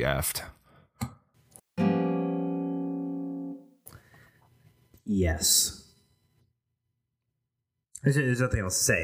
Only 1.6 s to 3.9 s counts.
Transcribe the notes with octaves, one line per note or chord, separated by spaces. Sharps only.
F3 G3 A#3 B3 C#4